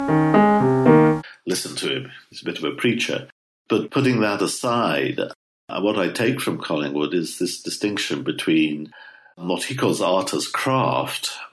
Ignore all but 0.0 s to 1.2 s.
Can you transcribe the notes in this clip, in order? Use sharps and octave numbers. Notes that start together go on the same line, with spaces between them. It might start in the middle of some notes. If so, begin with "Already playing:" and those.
Already playing: C#4
D#3
G#3
C3
D#3 A#3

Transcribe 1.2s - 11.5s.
listen to him. He's a bit of a preacher. But putting that aside, Uh, what I take from Collingwood is this distinction between what he calls art as craft